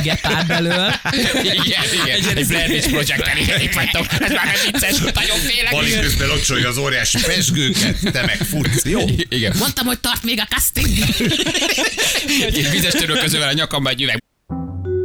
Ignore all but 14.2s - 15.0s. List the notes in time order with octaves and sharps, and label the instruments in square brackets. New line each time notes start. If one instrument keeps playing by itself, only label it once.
[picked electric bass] D#2 E3 C4
F#2
[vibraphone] F#4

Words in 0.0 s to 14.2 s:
gepárd belől. Igen, igen, egy Blair Witch Project itt vagytok. Ez már nem vicces, nagyon félek. Bali közben locsolja az óriási pesgőket, te meg futsz. Jó. Igen. Mondtam, hogy tart még a casting. Egy vizes törölközővel a nyakamba egy üveg